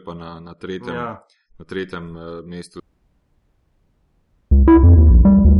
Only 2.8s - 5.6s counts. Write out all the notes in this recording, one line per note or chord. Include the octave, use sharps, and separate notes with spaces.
C#2
E4
F2
D#2
A#1
G3
D2